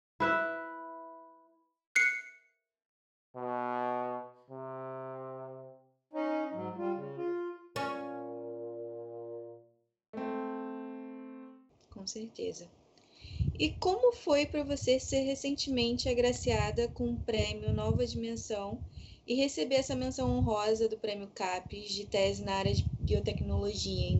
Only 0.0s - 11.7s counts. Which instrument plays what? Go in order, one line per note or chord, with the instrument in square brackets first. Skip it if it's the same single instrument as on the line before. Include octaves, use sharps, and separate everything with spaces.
[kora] E4 B4 E5
[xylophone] F#6 C7 C#7
[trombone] B2
C3
[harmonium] C#4 D#4
G#2 F#3
G3 F4
C#3
F4
[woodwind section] A#2 [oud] C#4
[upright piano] A3 C4